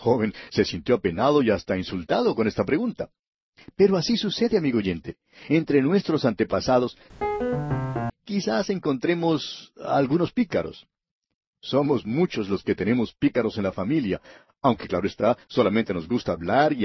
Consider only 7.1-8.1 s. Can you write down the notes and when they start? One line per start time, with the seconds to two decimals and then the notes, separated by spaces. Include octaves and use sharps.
7.21 G#4
7.40 B3
7.52 D3
7.71 C3
7.96 A#2